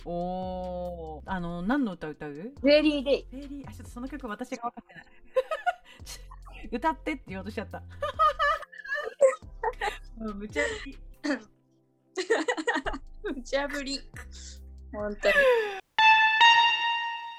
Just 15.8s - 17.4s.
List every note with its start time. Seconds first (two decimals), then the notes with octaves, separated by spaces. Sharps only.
15.98 A5
16.41 A#5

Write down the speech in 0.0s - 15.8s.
おー。あの何の歌歌う？レディーデイ。レディーあちょっとその曲私が分かってない。歌ってって言おうとしちゃった。もうむちゃぶり。無茶ぶり。本当に。